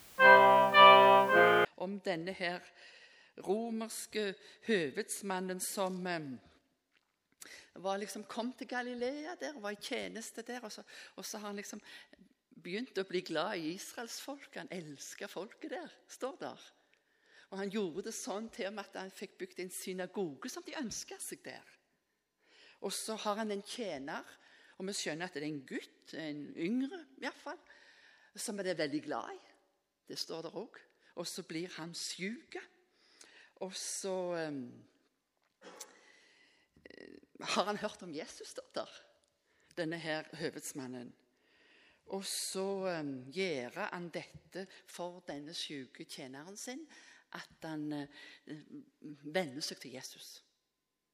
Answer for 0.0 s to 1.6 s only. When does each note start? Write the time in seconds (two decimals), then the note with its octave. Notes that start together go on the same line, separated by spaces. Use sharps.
0.19 C3 G3 C5
0.74 C3 G3 D5
1.29 A#2 F3 G#3 C5